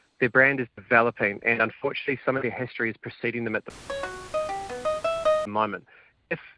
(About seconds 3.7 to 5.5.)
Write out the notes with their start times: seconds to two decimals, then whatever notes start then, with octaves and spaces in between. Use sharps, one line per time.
3.90 C#5
4.03 F#4
4.34 D#5
4.49 G4
4.69 B3
4.85 D#5
5.04 E5
5.25 D#5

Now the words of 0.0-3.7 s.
their brand is developing, and unfortunately, some of their history is preceding them at the